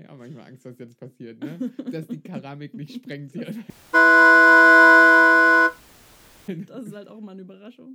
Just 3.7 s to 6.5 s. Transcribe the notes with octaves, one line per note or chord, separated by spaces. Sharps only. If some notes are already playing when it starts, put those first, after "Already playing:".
E4 B4 C6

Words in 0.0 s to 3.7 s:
Ja, manchmal Angst, was jetzt passiert. Ne? Dass die Keramik nicht sprengt hier.